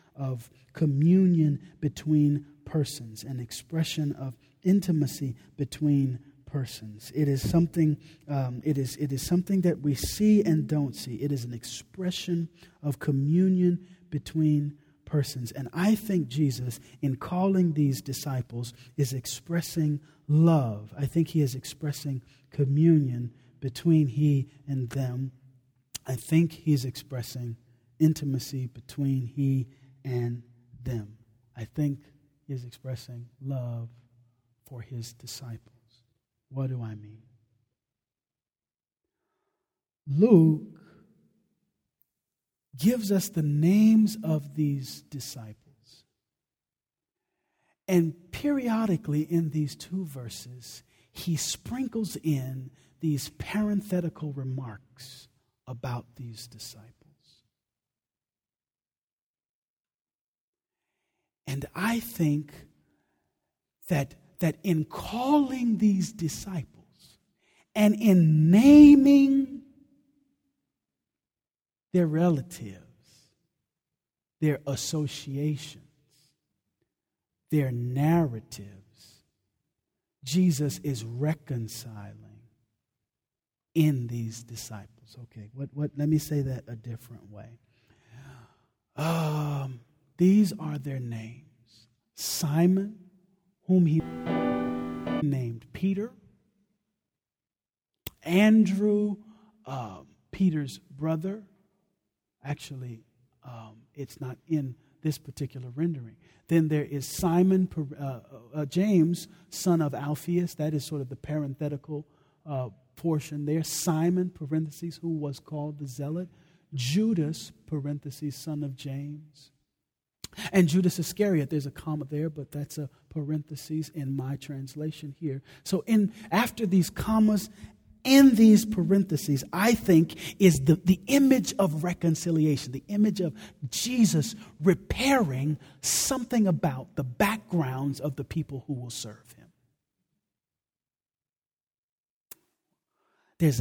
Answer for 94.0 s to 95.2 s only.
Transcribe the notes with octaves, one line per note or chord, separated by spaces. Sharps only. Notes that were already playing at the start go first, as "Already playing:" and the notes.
Already playing: E3 B3 G4
E3 B3 D4 G4
E3 B3 D4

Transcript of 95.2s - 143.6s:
named Peter, Andrew, uh, Peter's brother, Actually, um, it's not in this particular rendering. Then there is Simon, uh, uh, uh, James, son of Alphaeus. That is sort of the parenthetical uh, portion there. Simon, parentheses, who was called the zealot. Judas, parentheses, son of James. And Judas Iscariot, there's a comma there, but that's a parenthesis in my translation here. So in after these commas in these parentheses, I think, is the, the image of reconciliation, the image of Jesus repairing something about the backgrounds of the people who will serve him. There's